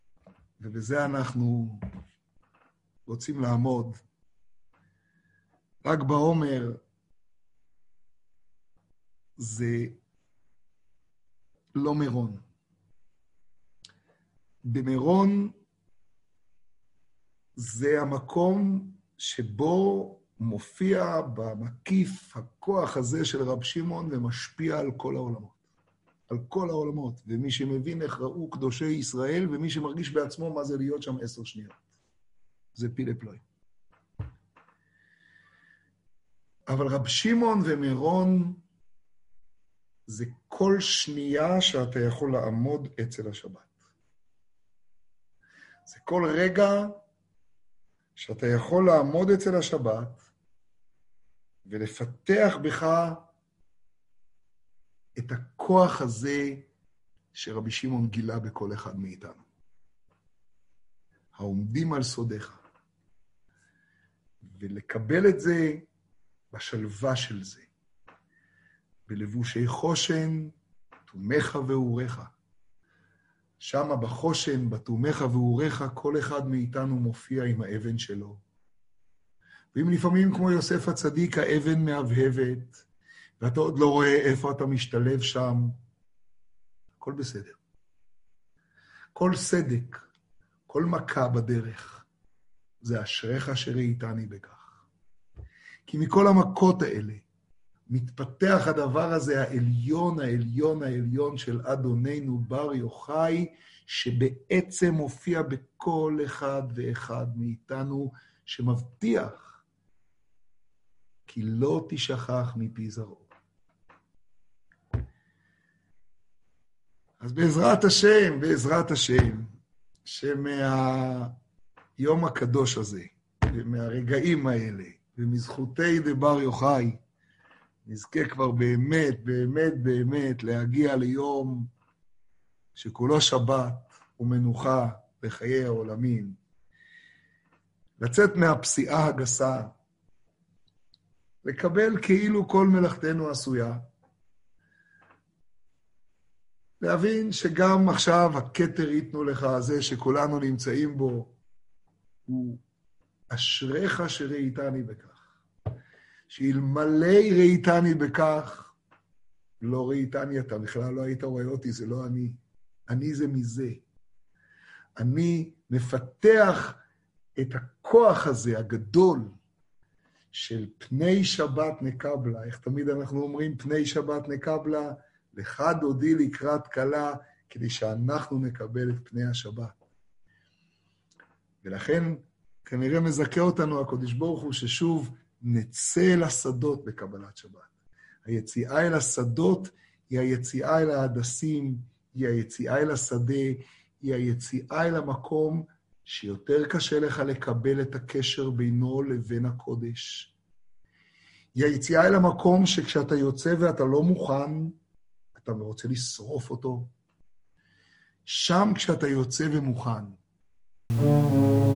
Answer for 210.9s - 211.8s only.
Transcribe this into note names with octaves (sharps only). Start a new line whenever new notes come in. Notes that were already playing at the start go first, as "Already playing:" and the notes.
Already playing: A#2
D3
A2 C#3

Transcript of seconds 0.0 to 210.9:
ובזה אנחנו רוצים לעמוד, רק בעומר זה לא מירון. במירון זה המקום שבו מופיע במקיף הכוח הזה של רב שמעון ומשפיע על כל העולמות. על כל העולמות. ומי שמבין איך ראו קדושי ישראל, ומי שמרגיש בעצמו מה זה להיות שם עשר שניות. זה פילה פלוי. אבל רב שמעון ומירון זה כל שנייה שאתה יכול לעמוד אצל השבת. זה כל רגע שאתה יכול לעמוד אצל השבת ולפתח בך את הכוח הזה שרבי שמעון גילה בכל אחד מאיתנו. העומדים על סודיך. ולקבל את זה בשלווה של זה. בלבושי חושן, תומך ואוריך. שמה בחושן, בתומך ואוריך, כל אחד מאיתנו מופיע עם האבן שלו. ואם לפעמים, כמו יוסף הצדיק, האבן מהבהבת, ואתה עוד לא רואה איפה אתה משתלב שם, הכל בסדר. כל סדק, כל מכה בדרך, זה אשריך שראיתני בכך. כי מכל המכות האלה, מתפתח הדבר הזה, העליון, העליון, העליון של אדוננו בר יוחאי, שבעצם מופיע בכל אחד ואחד מאיתנו, שמבטיח כי לא תשכח מפי זרעו. אז בעזרת השם, בעזרת השם, שמהיום הקדוש הזה, ומהרגעים האלה, ומזכותי דבר יוחאי, נזכה כבר באמת, באמת, באמת להגיע ליום שכולו שבת ומנוחה בחיי העולמים. לצאת מהפסיעה הגסה, לקבל כאילו כל מלאכתנו עשויה, להבין שגם עכשיו הכתר ייתנו לך הזה שכולנו נמצאים בו, הוא אשריך שראיתני בכך. שאלמלא ראיתני בכך, לא ראיתני אתה, בכלל לא היית רואה אותי, זה לא אני. אני זה מזה. אני מפתח את הכוח הזה, הגדול, של פני שבת נקבלה. איך תמיד אנחנו אומרים פני שבת נקבלה? לך דודי לקראת כלה, כדי שאנחנו נקבל את פני השבת. ולכן כנראה מזכה אותנו הקדוש ברוך הוא ששוב נצא אל השדות בקבלת שבת. היציאה אל השדות היא היציאה אל ההדסים, היא היציאה אל השדה, היא היציאה אל המקום שיותר קשה לך לקבל את הקשר בינו לבין הקודש. היא היציאה אל המקום שכשאתה יוצא ואתה לא מוכן, אתה רוצה לשרוף אותו. שם כשאתה יוצא ומוכן,